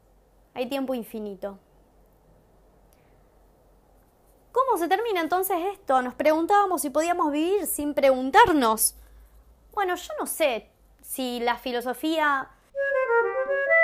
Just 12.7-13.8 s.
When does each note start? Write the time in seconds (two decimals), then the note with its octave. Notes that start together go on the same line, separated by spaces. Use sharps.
12.76 C#5
12.91 C5
13.07 A#4
13.22 G4
13.36 C5
13.45 C#5
13.68 E5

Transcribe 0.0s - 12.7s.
Hay tiempo infinito. ¿Cómo se termina entonces esto? Nos preguntábamos si podíamos vivir sin preguntarnos. Bueno, yo no sé si la filosofía